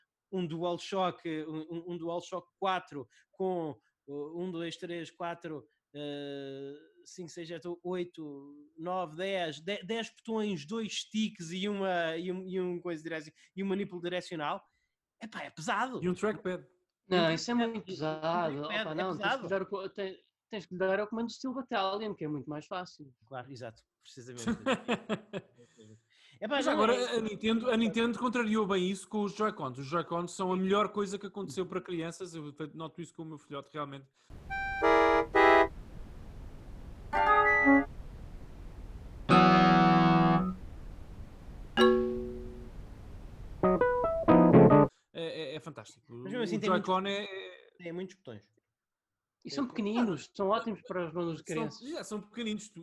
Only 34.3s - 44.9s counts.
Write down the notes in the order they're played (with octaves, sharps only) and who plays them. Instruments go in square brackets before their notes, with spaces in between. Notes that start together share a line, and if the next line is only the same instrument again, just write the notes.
[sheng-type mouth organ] G5
E4 G#4 A#4 D5
E4 G4 G#4 B4 D#5 E5
[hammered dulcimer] D4 G4 F5
[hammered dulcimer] G#4 [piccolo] D#6
[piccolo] B6
[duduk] C#4
[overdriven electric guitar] E3 B3 [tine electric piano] F#3 D#6 E6
[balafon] A#3 F#4 B4 C#6
[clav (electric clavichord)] F#3 D#5
B4
E5
F3 B3 D#4 E4
C#3 F3 G#3 A3 C4
D3 G#3 D4 D#5